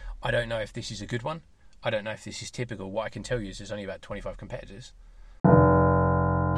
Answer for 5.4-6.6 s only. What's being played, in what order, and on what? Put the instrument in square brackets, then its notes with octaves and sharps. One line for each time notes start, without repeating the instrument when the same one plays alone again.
[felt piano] F1